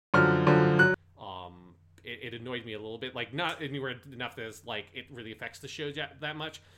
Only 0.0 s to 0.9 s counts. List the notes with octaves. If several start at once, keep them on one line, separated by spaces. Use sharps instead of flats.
F#2 D3 F3 F6
F#2 D3 F3
F#3 F#6